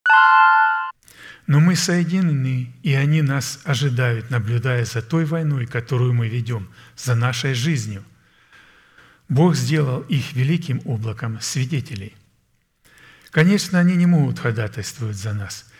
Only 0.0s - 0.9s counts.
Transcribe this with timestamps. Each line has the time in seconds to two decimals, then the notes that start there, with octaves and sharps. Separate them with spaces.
0.06 F#6
0.10 A5
0.13 C6
0.17 F6